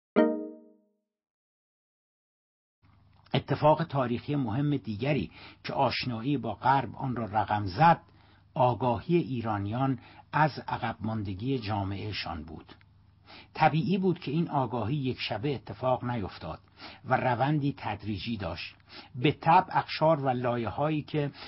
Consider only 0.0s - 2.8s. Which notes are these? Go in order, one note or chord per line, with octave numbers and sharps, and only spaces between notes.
G#3 A#3 D#4